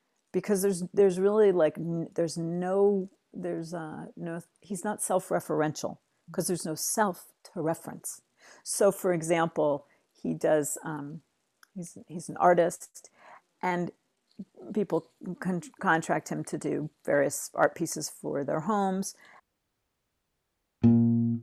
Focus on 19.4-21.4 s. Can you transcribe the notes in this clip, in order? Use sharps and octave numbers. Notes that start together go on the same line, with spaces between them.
A#2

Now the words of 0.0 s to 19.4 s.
because there's there's really like there's no there's uh, no he's not self-referential because there's no self to reference. So, for example, he does. Um, he's he's an artist, and people con- contract him to do various art pieces for their homes,